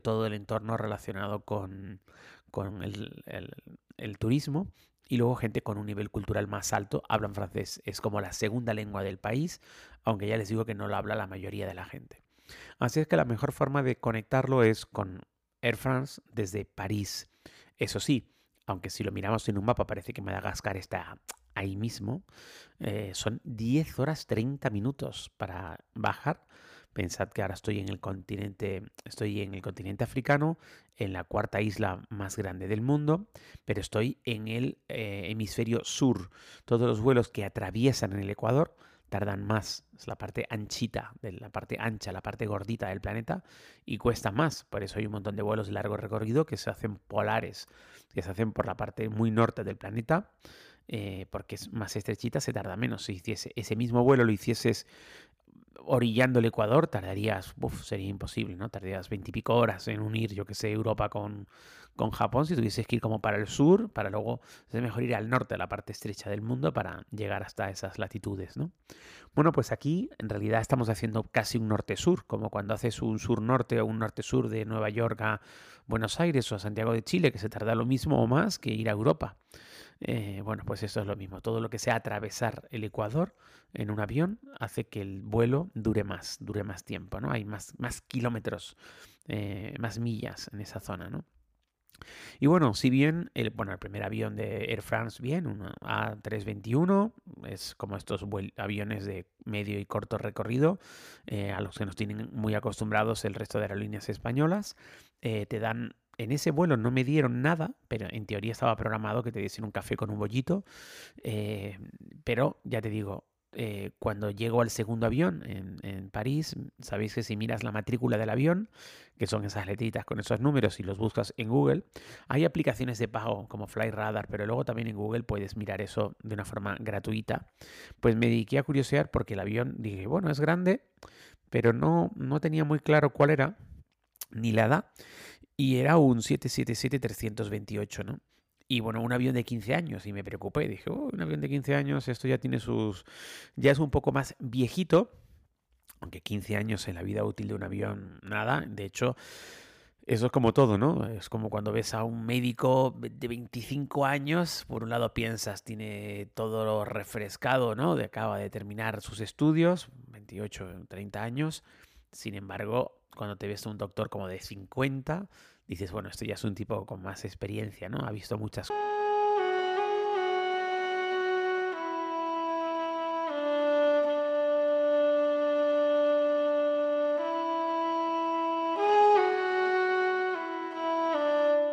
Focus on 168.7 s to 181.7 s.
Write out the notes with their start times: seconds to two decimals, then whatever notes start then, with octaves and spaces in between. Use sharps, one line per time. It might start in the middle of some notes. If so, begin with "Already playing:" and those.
Already playing: G#4
169.38 F#4
169.77 G#4
170.16 F#4
171.73 E4
173.29 D4
174.08 D4
177.22 E4
178.78 G#4
179.17 F#4
180.35 E4
180.74 E4
181.14 D4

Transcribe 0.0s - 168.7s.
todo el entorno relacionado con, el, turismo y luego gente con un nivel cultural más alto hablan francés. Es como la segunda lengua del país, aunque ya les digo que no lo habla la mayoría de la gente. Así es que la mejor forma de conectarlo es con Air France desde París. Eso sí, aunque si lo miramos en un mapa parece que Madagascar está ahí mismo, eh, son 10 horas 30 minutos para bajar. Pensad que ahora estoy en el continente, estoy en el continente africano, en la cuarta isla más grande del mundo, pero estoy en el eh, hemisferio sur. Todos los vuelos que atraviesan el Ecuador tardan más, es la parte anchita, de la parte ancha, la parte gordita del planeta y cuesta más. Por eso hay un montón de vuelos de largo recorrido que se hacen polares, que se hacen por la parte muy norte del planeta eh, porque es más estrechita, se tarda menos. Si hiciese ese mismo vuelo lo hicieses orillando el Ecuador tardarías, uf, sería imposible, ¿no? Tardarías veintipico horas en unir, yo que sé, Europa con, con Japón, si tuvieses que ir como para el sur, para luego, es mejor ir al norte, a la parte estrecha del mundo, para llegar hasta esas latitudes, ¿no? Bueno, pues aquí en realidad estamos haciendo casi un norte-sur, como cuando haces un sur-norte o un norte-sur de Nueva York a Buenos Aires o a Santiago de Chile, que se tarda lo mismo o más que ir a Europa. Eh, bueno, pues eso es lo mismo. Todo lo que sea atravesar el Ecuador en un avión hace que el vuelo dure más, dure más tiempo, ¿no? Hay más, más kilómetros, eh, más millas en esa zona, ¿no? Y bueno, si bien el, bueno, el primer avión de Air France, bien, un A321, es como estos aviones de medio y corto recorrido, eh, a los que nos tienen muy acostumbrados el resto de aerolíneas españolas, te dan en ese vuelo no me dieron nada, pero en teoría estaba programado que te diesen un café con un bollito. Eh, pero ya te digo, eh, cuando llego al segundo avión en, París, sabéis que si miras la matrícula del avión, que son esas letritas con esos números y los buscas en Google, hay aplicaciones de pago como FlyRadar, pero luego también en Google puedes mirar eso de una forma gratuita. Pues me dediqué a curiosear porque el avión, dije, bueno, es grande, pero no, no tenía muy claro cuál era, ni la edad, y era un 777-328, ¿no? Y bueno, un avión de 15 años. Y me preocupé. Dije, oh, un avión de 15 años, esto ya tiene sus. Ya es un poco más viejito. Aunque 15 años en la vida útil de un avión, nada. De hecho, eso es como todo, ¿no? Es como cuando ves a un médico de 25 años, por un lado piensas, tiene todo refrescado, ¿no? De acaba de terminar sus estudios, 28, 30 años. Sin embargo, cuando te ves un doctor como de 50, dices, bueno, esto ya es un tipo con más experiencia, ¿no? Ha visto muchas